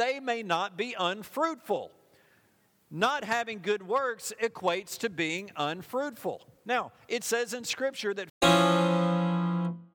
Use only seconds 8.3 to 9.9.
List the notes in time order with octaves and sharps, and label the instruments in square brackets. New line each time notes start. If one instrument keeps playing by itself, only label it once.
[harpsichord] E3 F3 C#4